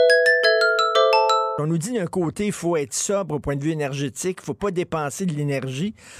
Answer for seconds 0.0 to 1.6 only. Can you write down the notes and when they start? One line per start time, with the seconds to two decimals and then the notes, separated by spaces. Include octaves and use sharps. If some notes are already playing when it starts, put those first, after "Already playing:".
Already playing: B4 E5
0.10 G#6
0.26 A6
0.43 A4 E5 G#6
0.61 F6
0.79 E6
0.95 A4 C5 E5 D6
1.13 A5
1.30 E6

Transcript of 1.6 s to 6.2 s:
On nous dit d'un côté, il faut être sobre au point de vue énergétique, il faut pas dépenser de l'énergie.